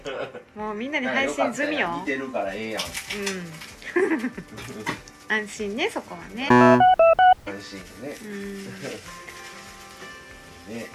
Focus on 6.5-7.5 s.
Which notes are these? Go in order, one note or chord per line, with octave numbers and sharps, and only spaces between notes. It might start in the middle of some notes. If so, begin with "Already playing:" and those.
Already playing: B2
E5
F#5
E5
F#5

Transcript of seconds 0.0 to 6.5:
もうみんなに配信済みよ。似てるからええやん。うん。安心ね、そこはね。